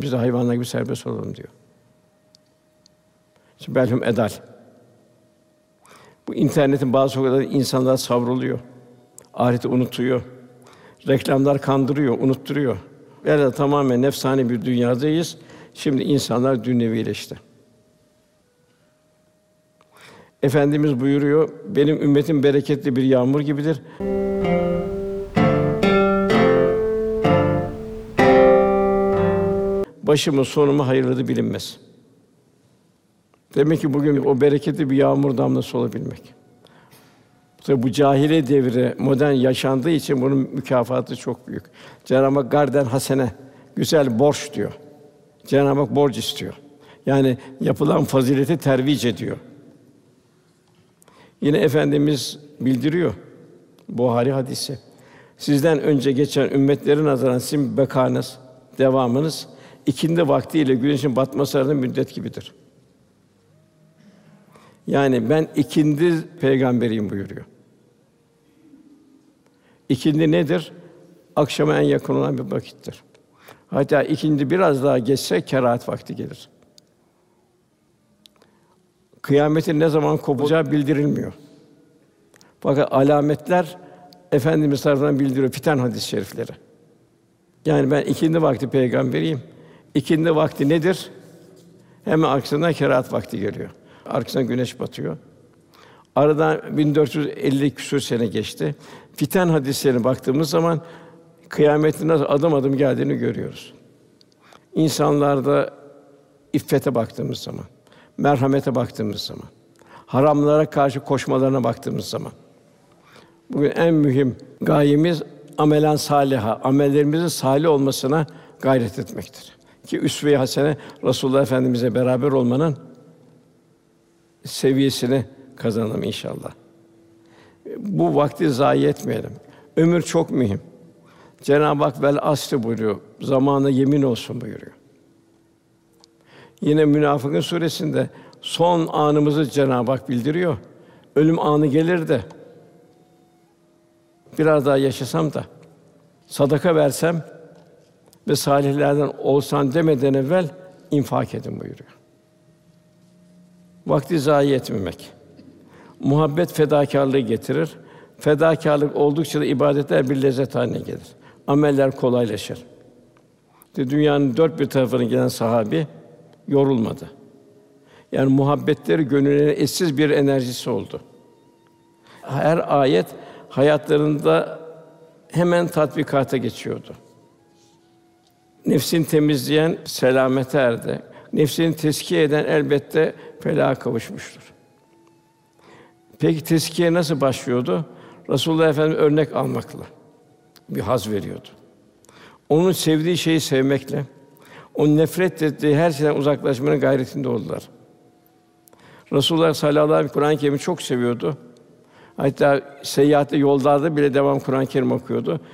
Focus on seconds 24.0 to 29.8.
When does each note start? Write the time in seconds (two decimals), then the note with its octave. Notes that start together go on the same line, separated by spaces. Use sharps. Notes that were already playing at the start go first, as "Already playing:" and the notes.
Already playing: G3 C4
24.41 F2 F3
25.36 G2 D3 F3 A3
25.83 G3
26.30 C2 C3 F3 A3
27.24 G2 D3 F3
28.18 C2 C3 F3 G3 C4
29.12 G2 F3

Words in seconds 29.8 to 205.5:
Başımı sonumu hayırlıdır bilinmez. Demek ki bugün o bereketli bir yağmur damlası olabilmek. Tabi bu cahiliye devri modern yaşandığı için bunun mükafatı çok büyük. Cenab-ı Hak garden hasene, güzel borç diyor. Cenab-ı Hak borç istiyor. Yani yapılan fazileti tervic ediyor. Yine efendimiz bildiriyor Buhari hadisi. Sizden önce geçen ümmetlerin nazaran sizin bekanız, devamınız ikindi vaktiyle güneşin batması arasında müddet gibidir. Yani ben ikindi peygamberiyim buyuruyor. İkindi nedir? Akşama en yakın olan bir vakittir. Hatta ikindi biraz daha geçse kerahat vakti gelir. Kıyametin ne zaman kopacağı bildirilmiyor. Fakat alametler Efendimiz tarafından bildiriyor fitan hadis-i şerifleri. Yani ben ikindi vakti peygamberiyim. İkindi vakti nedir? Hemen arkasından kerahat vakti geliyor. Arkasından güneş batıyor. Aradan 1450 küsur sene geçti. Fitan hadislerine baktığımız zaman kıyametin nasıl adım adım geldiğini görüyoruz. İnsanlarda iffete baktığımız zaman, merhamete baktığımız zaman, haramlara karşı koşmalarına baktığımız zaman bugün en mühim gayemiz amelen saliha, amellerimizin salih olmasına gayret etmektir. Ki üsve-i hasene Resulullah Efendimize beraber olmanın seviyesini kazanalım inşallah. Bu vakti zayi etmeyelim. Ömür çok mühim. Cenab-ı Hak vel asri buyuruyor. Zamanı yemin olsun buyuruyor. Yine Münafıkın suresinde son anımızı Cenab-ı Hak bildiriyor. Ölüm anı gelir de biraz daha yaşasam da sadaka versem ve salihlerden olsan demeden evvel infak edin buyuruyor. Vakti zayi etmemek. Muhabbet fedakarlığı getirir. Fedakarlık oldukça da ibadetler bir lezzet haline gelir. Ameller kolaylaşır. İşte dünyanın dört bir tarafına gelen sahabi yorulmadı. Yani muhabbetleri gönüllerine eşsiz bir enerjisi oldu. Her ayet hayatlarında hemen tatbikata geçiyordu. Nefsini temizleyen selamete erdi. Nefsini teskiye eden elbette felaha kavuşmuştur. Peki teskiye nasıl başlıyordu? Resulullah Efendimiz örnek almakla bir haz veriyordu. Onun sevdiği şeyi sevmekle, onun nefret ettiği her şeyden uzaklaşmanın gayretinde oldular. Resulullah sallallahu aleyhi ve sellem Kur'an-ı Kerim'i çok seviyordu. Hatta seyahatte yollarda bile devam Kur'an-ı Kerim okuyordu.